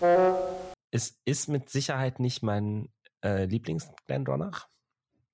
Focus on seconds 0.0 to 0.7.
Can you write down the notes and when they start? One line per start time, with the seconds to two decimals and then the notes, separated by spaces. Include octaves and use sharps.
0.03 F3
0.16 F#3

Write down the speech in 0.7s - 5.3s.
es ist mit Sicherheit nicht mein äh, Lieblings-Glendronach.